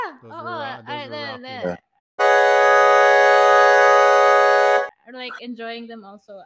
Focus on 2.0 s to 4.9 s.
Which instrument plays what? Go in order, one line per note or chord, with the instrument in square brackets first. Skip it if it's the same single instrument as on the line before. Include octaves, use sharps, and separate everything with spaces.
[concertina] G#4 B4 C#5 D#5 F#5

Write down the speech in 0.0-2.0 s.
Those oo, were ra- those I, were the, the, I